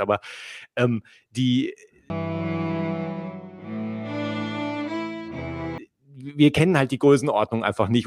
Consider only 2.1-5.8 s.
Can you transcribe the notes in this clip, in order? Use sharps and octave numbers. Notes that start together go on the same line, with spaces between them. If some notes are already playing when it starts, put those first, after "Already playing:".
Already playing: G2 E3
F#3
F#3
A2 E3
D4
E4
E2 C3 E3 E4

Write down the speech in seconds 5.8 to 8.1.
wir kennen halt die Größenordnung einfach nicht.